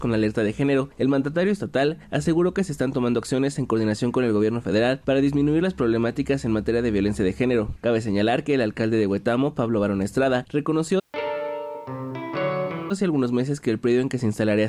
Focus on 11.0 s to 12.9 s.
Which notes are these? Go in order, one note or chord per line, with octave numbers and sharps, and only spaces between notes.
D4 A4 A#4
C3
E4
D3 F#3 C#5
E3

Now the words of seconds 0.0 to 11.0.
con alerta de género, el mandatario estatal aseguró que se están tomando acciones en coordinación con el gobierno federal para disminuir las problemáticas en materia de violencia de género. Cabe señalar que el alcalde de Huetamo, Pablo Barón Estrada, reconoció